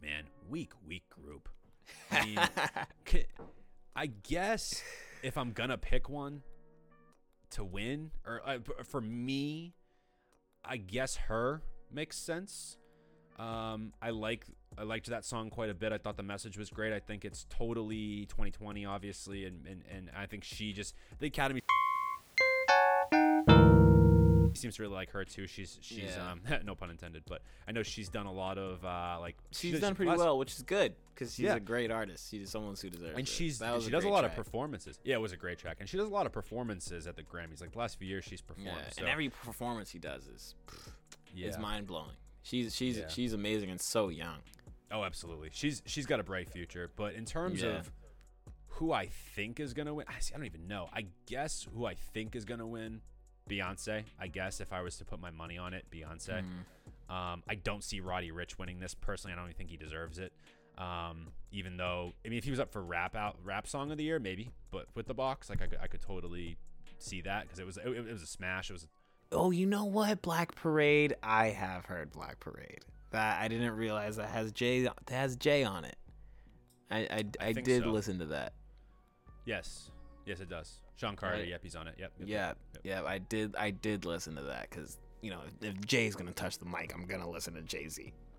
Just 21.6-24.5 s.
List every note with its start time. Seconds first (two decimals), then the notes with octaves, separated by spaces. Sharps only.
21.69 C6 C#6
22.38 C5 C7
22.68 C#5 F#5 G#5 A5
23.12 D#4 F#5 G5
23.47 D2 G#2 E3 A#4